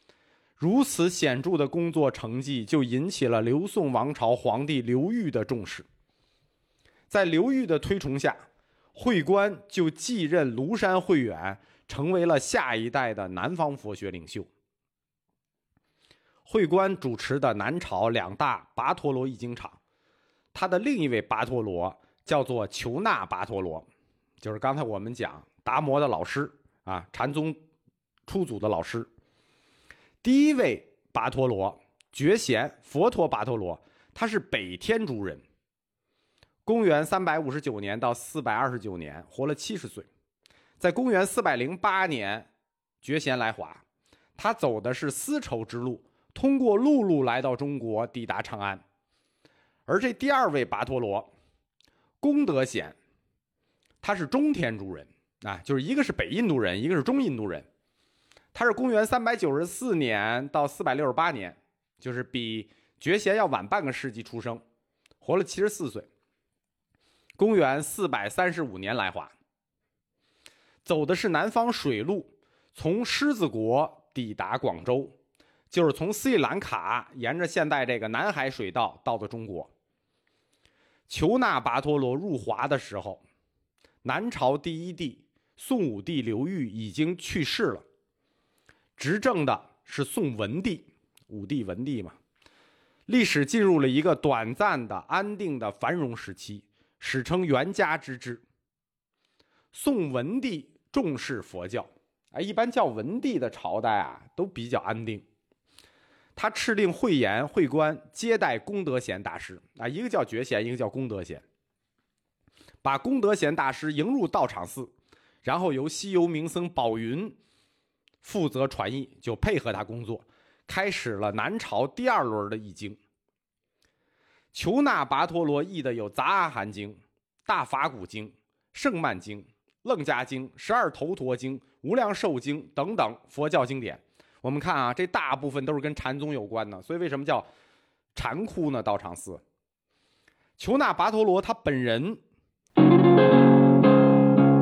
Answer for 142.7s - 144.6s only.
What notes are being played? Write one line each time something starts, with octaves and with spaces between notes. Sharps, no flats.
C#3 F#3 A#3 C#4 D#4 F#4
F4
F#4
F4
G#4 C5
C#3 F#3 A#3 C#4
C#3 G#3 C#4 G#4 C5
C#3 G#3 C#4